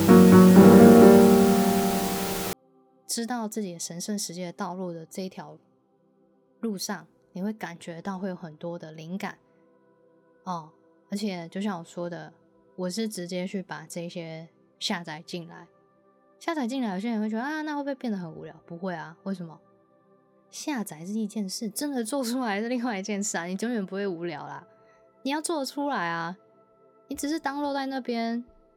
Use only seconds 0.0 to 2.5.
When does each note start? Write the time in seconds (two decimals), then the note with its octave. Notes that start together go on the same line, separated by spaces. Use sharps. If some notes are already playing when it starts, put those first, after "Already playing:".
Already playing: G2 E3
0.08 F#3 A#3
0.32 F#3
0.56 G2 E3 G3
0.64 A#3
0.71 G3
0.79 A#3
0.87 G3
0.95 A#3
1.02 G3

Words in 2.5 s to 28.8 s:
知道自己的神圣世界道路的这条路上，你会感觉到会有很多的灵感哦。而且就像我说的，我是直接去把这些下载进来。下载进来，有些人会觉得啊，那会不会变得很无聊？不会啊，为什么？下载是一件事，真的做出来是另外一件事啊。你永远不会无聊啦，你要做出来啊。你只是当落在那边，